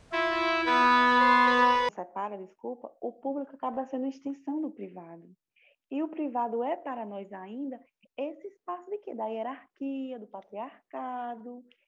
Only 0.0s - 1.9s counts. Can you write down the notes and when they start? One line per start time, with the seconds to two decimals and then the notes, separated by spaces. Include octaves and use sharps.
0.12 E4 F4
0.31 F4
0.66 B3 B4
1.20 C5
1.47 B4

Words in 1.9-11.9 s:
separa, desculpa, o público acaba sendo extensão do privado. E o privado é para nós ainda esse espaço de quê? Da hierarquia, do patriarcado